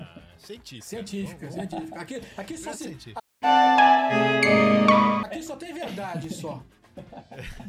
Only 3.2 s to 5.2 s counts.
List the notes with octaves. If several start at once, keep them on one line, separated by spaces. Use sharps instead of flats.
C4 D5 F#5 A5
E5 G#5
C3 A3 G#4
G#2 G#3 A#3 D5 D#5 C7 C#7
D#5 B5 C#6